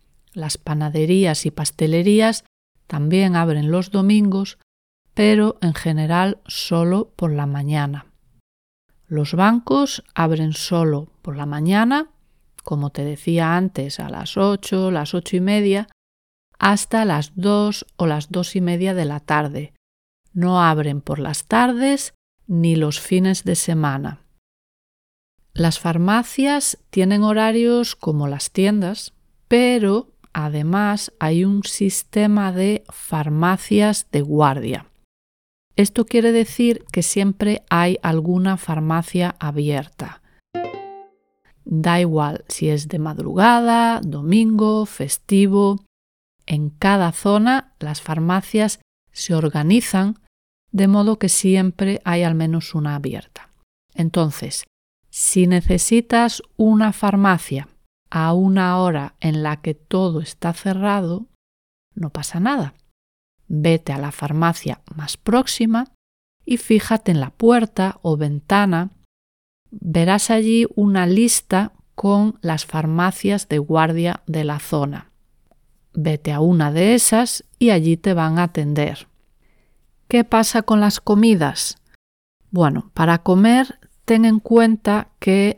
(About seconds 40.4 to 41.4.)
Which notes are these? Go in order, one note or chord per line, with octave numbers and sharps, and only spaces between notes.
F4
C5
G4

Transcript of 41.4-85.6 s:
Da igual si es de madrugada, domingo, festivo. En cada zona las farmacias se organizan de modo que siempre hay al menos una abierta. Entonces, si necesitas una farmacia a una hora en la que todo está cerrado, no pasa nada. Vete a la farmacia más próxima y fíjate en la puerta o ventana. Verás allí una lista con las farmacias de guardia de la zona. Vete a una de esas y allí te van a atender. ¿Qué pasa con las comidas? Bueno, para comer ten en cuenta que